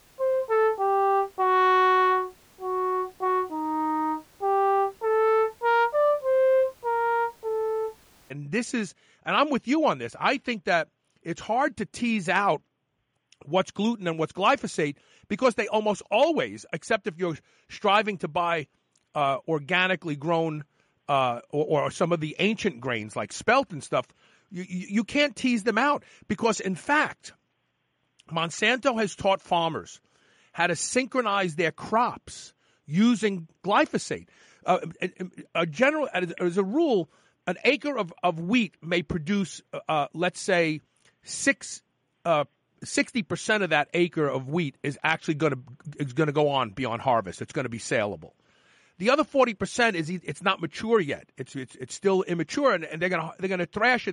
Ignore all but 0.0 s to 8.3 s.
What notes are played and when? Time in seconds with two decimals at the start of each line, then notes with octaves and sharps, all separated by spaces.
0.20 C5
0.50 A4
0.80 G4
1.41 F#4
2.61 F#4
3.22 F#4
3.52 D#4
4.43 G4
5.03 A4
5.63 A#4
5.93 D5
6.23 C5
6.85 A#4
7.44 A4